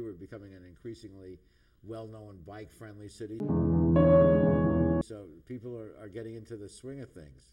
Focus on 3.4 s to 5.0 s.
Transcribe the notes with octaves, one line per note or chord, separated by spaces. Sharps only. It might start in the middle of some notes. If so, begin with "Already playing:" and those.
Already playing: D3 G#3
E2
E2
D3 C#5
G#3
E2
E2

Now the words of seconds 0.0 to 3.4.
We're becoming an increasingly well-known bike-friendly city.